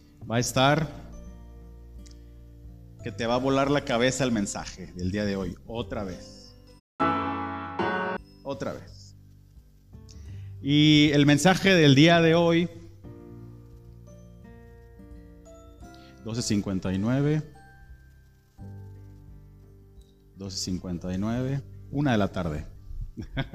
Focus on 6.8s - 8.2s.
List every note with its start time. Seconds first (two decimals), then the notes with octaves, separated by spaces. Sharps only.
7.00 F#2 E3 A3 E5 E6
7.79 G#2 F#3 A3